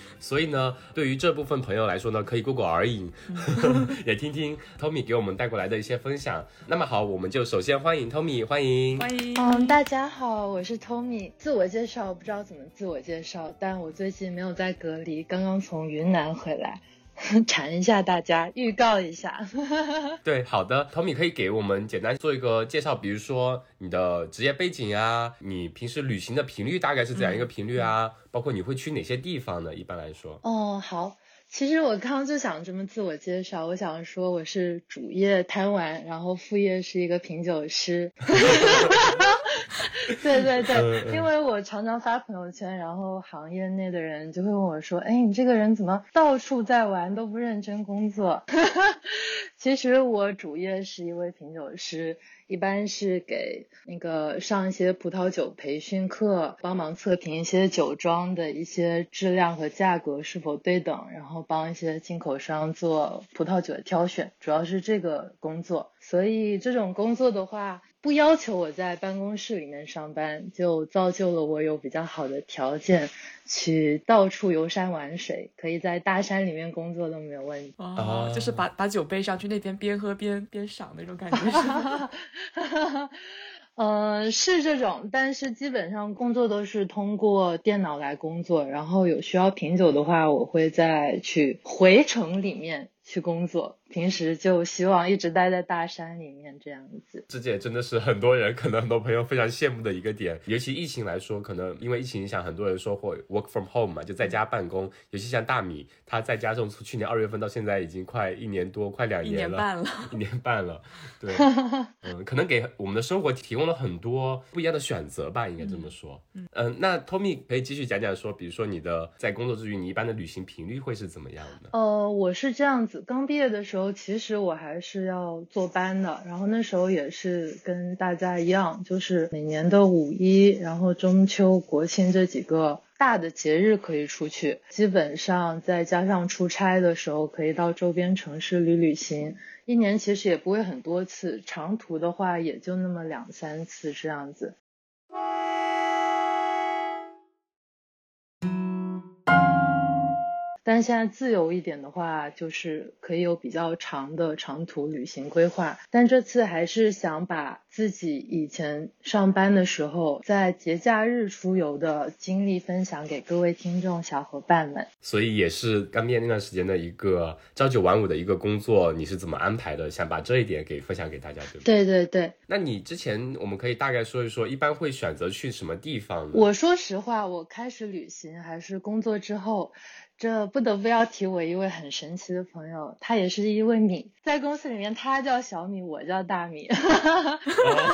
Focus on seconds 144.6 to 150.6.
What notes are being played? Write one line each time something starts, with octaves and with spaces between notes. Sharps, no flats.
E4 F#4 G#4
F#3 E4
F2 D#3 C#4 F5 C6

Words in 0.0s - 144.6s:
所以呢，对于这部分朋友来说呢，可以过过耳瘾，也听听 Tommy 给我们带过来的一些分享。那么好，我们就首先欢迎 Tommy，欢迎，欢迎。嗯，大家好，我是 Tommy，自我介。介绍不知道怎么自我介绍，但我最近没有在隔离，刚刚从云南回来，馋一下大家，预告一下。对，好的，Tommy 可以给我们简单做一个介绍，比如说你的职业背景啊，你平时旅行的频率大概是怎样一个频率啊？包括你会去哪些地方呢？一般来说。哦，好，其实我刚刚就想这么自我介绍，我想说我是主业贪玩，然后副业是一个品酒师。对对对，因为我常常发朋友圈，然后行业内的人就会问我说：“哎，你这个人怎么到处在玩，都不认真工作？”其实我主业是一位品酒师。一般是给那个上一些葡萄酒培训课，帮忙测评一些酒庄的一些质量和价格是否对等，然后帮一些进口商做葡萄酒的挑选，主要是这个工作。所以这种工作的话，不要求我在办公室里面上班，就造就了我有比较好的条件。去到处游山玩水，可以在大山里面工作都没有问题。哦，就是把把酒背上去那边边喝边边赏那种感觉。嗯， 是这种，但是基本上工作都是通过电脑来工作。然后有需要品酒的话，我会再去回城里面去工作。平时就希望一直待在大山里面这样子。这也真的是很多人，可能很多朋友非常羡慕的一个点。尤其疫情来说，可能因为疫情影响，很多人说会 work from home 嘛，就在家办公。尤其像大米，他在家从去年二月份到现在已经快一年多，快两年了，一年半了，一年半了。对，嗯，可能给我们的生活提供了很多不一样的选择吧，应该这么说。嗯，那 Tommy 可以继续讲讲说，比如说你的在工作之余，你一般的旅行频率会是怎么样的？呃，我是这样子，刚毕业的时候，其实我还是要坐班的，然后那时候也是跟大家一样，就是每年的五一，然后中秋、国庆这几个大的节日可以出去，基本上再加上出差的时候，可以到周边城市旅旅行。一年其实也不会很多次，长途的话也就那么两三次这样子。